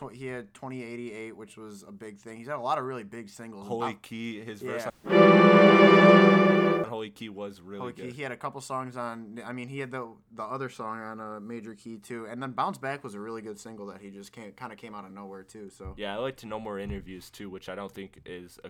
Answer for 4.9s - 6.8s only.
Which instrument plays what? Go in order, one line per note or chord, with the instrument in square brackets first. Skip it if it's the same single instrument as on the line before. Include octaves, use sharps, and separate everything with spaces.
[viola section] E3 F3 G3 G#3 F#4 D5